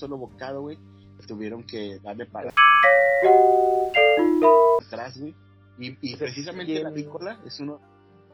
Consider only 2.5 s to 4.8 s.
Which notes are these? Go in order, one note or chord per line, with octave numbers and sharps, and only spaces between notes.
D6 E6 G#6 C#7 D#7 F#7
C#5 F5 A#6 B6
F#4 G4 D#5 F#5
A4 D5 F5 C7 F7
D#4 F4
A#4 E5 B5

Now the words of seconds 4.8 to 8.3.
atrás, güey. Y, precisamente la pícola es uno.